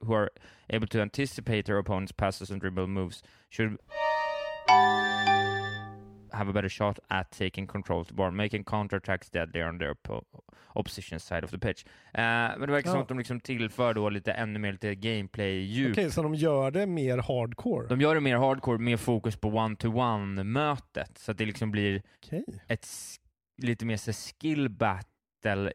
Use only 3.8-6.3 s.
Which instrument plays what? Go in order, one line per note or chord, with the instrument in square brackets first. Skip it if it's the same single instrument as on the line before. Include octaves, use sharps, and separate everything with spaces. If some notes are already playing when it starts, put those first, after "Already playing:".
[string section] D5 D#5 A#5
[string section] G#2 G4 A6 [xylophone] F#5 A5 B5
[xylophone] G5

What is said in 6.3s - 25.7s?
have a better shot at taking control of the ball, making counterattacks deadlier on their oppo- opposition side of the pitch. Eh, men det verkar som Ja. att de liksom tillför då lite ännu mer lite gameplay-djup. Okej, så de gör det mer hardcore? De gör det mer hardcore, mer fokus på one-to-one-mötet, så att det liksom blir Okej. ett lite mer så skill battle,